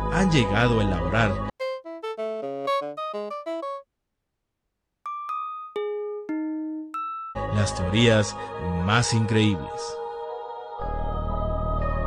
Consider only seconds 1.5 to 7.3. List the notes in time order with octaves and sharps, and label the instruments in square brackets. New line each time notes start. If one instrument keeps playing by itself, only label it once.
[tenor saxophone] C5
E4
A4
A3
C#3
C#5
D3
D#5
G#3
D5
E4
C#5
[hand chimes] D6
D#6
G#4
D#4
E6